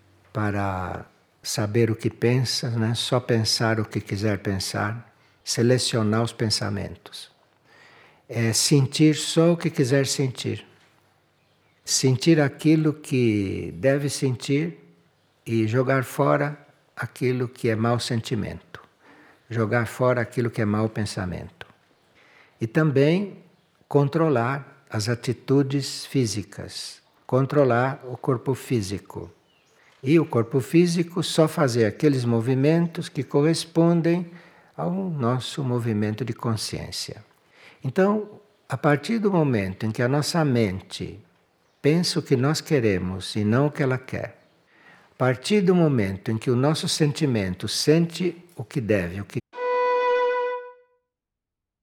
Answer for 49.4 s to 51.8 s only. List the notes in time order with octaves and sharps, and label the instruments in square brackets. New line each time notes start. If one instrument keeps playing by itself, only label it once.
[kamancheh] B4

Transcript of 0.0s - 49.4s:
para saber o que pensa, né? só pensar o que quiser pensar, selecionar os pensamentos. É sentir só o que quiser sentir. Sentir aquilo que deve sentir e jogar fora aquilo que é mau sentimento. Jogar fora aquilo que é mau pensamento. E também controlar as atitudes físicas, controlar o corpo físico e o corpo físico só fazer aqueles movimentos que correspondem ao nosso movimento de consciência. Então, a partir do momento em que a nossa mente pensa o que nós queremos e não o que ela quer, a partir do momento em que o nosso sentimento sente o que deve, o que